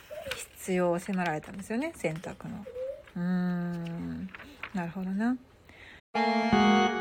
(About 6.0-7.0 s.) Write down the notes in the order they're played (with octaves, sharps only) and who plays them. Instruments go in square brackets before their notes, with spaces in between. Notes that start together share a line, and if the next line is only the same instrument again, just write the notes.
[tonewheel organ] A3 [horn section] A#3 [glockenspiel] G#5
[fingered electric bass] G#3 [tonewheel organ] F#4 G#4 F#5